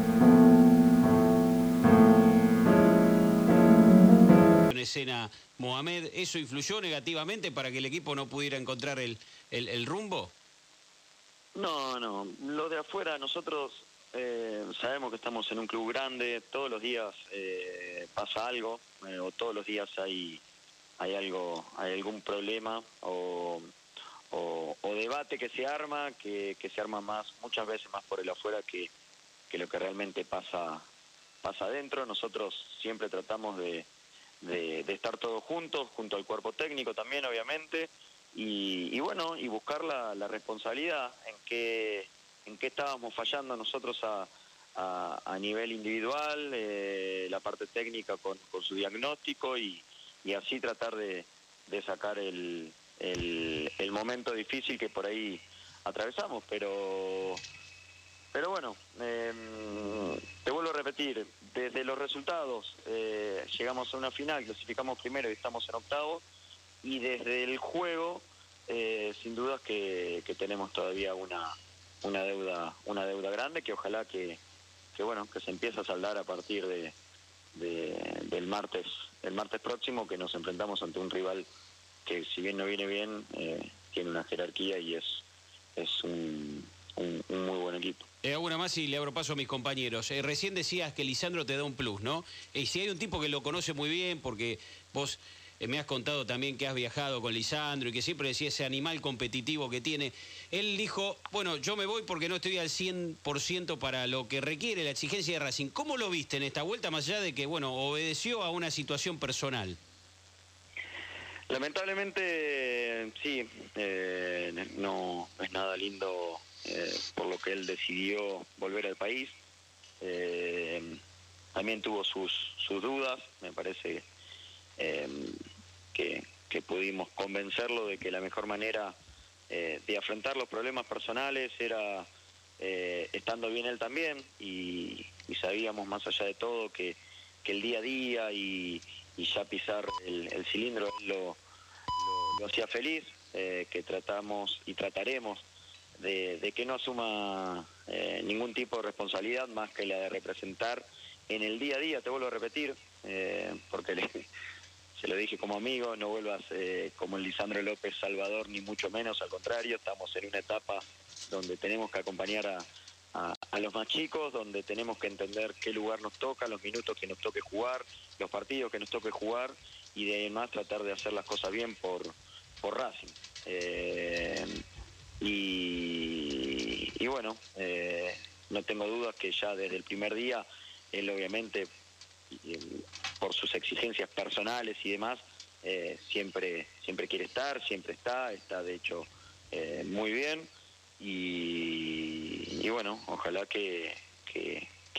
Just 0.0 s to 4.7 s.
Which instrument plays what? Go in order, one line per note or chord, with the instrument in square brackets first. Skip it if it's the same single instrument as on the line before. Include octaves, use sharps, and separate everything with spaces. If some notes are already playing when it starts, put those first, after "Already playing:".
Already playing: [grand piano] A2 F3 A3 [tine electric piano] A#3
[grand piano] A2 F3 A3 [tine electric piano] B3
[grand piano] A2 F3 A3
[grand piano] A2 F3 A3 [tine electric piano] A#3
[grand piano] F3 G#3 C#4 E4
[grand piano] F3 G#3 C#4 E4 [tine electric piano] A#3
[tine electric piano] A3
F#3
A#3
[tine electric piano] E3 [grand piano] F3 G#3 C#4 E4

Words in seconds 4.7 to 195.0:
en escena Mohamed, ¿eso influyó negativamente para que el equipo no pudiera encontrar el, el rumbo? No, no, lo de afuera nosotros eh, sabemos que estamos en un club grande, todos los días eh, pasa algo, eh, o todos los días hay, hay algo, hay algún problema o, debate que se arma, que, se arma más, muchas veces más por el afuera que, lo que realmente pasa, pasa adentro. Nosotros siempre tratamos de, estar todos juntos, junto al cuerpo técnico también, obviamente, y, bueno, y buscar la, la responsabilidad en que en qué estábamos fallando nosotros a, a, nivel individual, eh, la parte técnica con, con su diagnóstico y, y, así tratar de, de sacar el, el, momento difícil que por ahí atravesamos. Pero, pero bueno, em, te vuelvo a repetir, desde los resultados eh, llegamos a una final, clasificamos primero y estamos en octavo, y desde el juego, eh, sin dudas que, que tenemos todavía una una deuda una deuda grande que ojalá que, que bueno que se empiece a saldar a partir de, del martes el martes próximo que nos enfrentamos ante un rival que si bien no viene bien eh, tiene una jerarquía y es es un, muy buen equipo. Eh, una más y le abro paso a mis compañeros. Eh, recién decías que Lisandro te da un plus, ¿no? Y si hay un tipo que lo conoce muy bien, porque vos me has contado también que has viajado con Lisandro y que siempre decía ese animal competitivo que tiene. Él dijo, bueno, yo me voy porque no estoy al 100% para lo que requiere la exigencia de Racing. ¿Cómo lo viste en esta vuelta, más allá de que, bueno, obedeció a una situación personal? Lamentablemente, sí, eh, no, es nada lindo eh, por lo que él decidió volver al país. también tuvo sus, sus dudas, me parece eh, que, pudimos convencerlo de que la mejor manera eh, de afrontar los problemas personales era eh, estando bien él también y, sabíamos más allá de todo que, el día a día y, ya pisar el, cilindro lo, lo, hacía feliz, que tratamos y trataremos de, que no asuma ningún tipo de responsabilidad más que la de representar en el día a día, te vuelvo a repetir, porque le, se lo dije como amigo, no vuelvas eh, como el Lisandro López Salvador, ni mucho menos, al contrario, estamos en una etapa donde tenemos que acompañar a, los más chicos, donde tenemos que entender qué lugar nos toca, los minutos que nos toque jugar, los partidos que nos toque jugar y de más tratar de hacer las cosas bien por, por Racing. Eh, y, bueno, eh, no tengo dudas que ya desde el primer día él obviamente por sus exigencias personales y demás, eh, siempre, siempre quiere estar, siempre está, está de hecho eh, muy bien y, bueno, ojalá que, que,